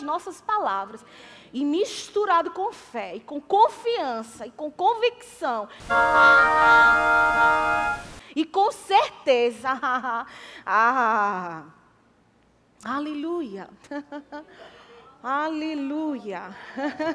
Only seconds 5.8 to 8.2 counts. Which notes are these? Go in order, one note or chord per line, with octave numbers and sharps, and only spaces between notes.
A#3 D#4 C#5 F5
C#5 F5
A#3 D#4 D#5 G5
G5
F5 G#5
A#3 D#4
A#3 D#4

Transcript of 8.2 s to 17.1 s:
e com certeza. ah, aleluia. aleluia.